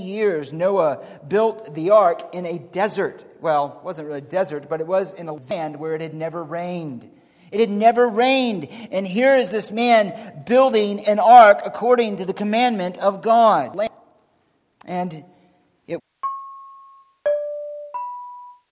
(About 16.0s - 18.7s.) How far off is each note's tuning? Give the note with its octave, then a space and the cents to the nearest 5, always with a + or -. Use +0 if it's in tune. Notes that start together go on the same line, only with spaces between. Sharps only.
C#6 -30
D5 +5
B5 -10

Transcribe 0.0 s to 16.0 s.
years, Noah built the ark in a desert. Well, it wasn't really a desert, but it was in a land where it had never rained. It had never rained. And here is this man building an ark according to the commandment of God. And it